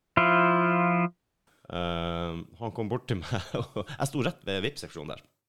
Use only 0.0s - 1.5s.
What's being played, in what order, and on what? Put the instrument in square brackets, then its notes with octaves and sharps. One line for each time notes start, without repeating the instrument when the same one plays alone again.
[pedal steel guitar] F3 E4 F4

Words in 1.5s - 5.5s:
Uh, han kom bort til meg og Jeg sto rett ved VIP-seksjonen der.